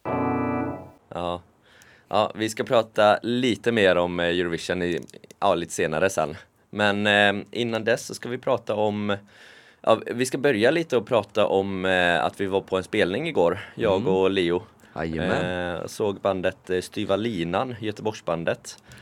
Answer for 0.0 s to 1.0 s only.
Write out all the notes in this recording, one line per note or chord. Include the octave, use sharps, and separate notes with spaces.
F#2 B2 D3 B3 D4 E4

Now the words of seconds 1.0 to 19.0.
Ja. ja, vi ska prata lite mer om Eurovision i, ja, lite senare sen. Men eh, innan dess så ska vi prata om Ja, vi ska börja lite och prata om eh, att vi var på en spelning igår, jag och Leo. Jajamän. Eh, såg bandet eh, Styva Linan, Göteborgsbandet,